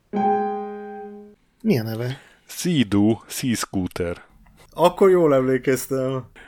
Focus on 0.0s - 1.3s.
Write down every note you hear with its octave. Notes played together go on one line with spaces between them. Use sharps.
G#3 G#4 G5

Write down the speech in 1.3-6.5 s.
Mi a neve? Sea-Doo Sea Scooter. Akkor jól emlékeztem.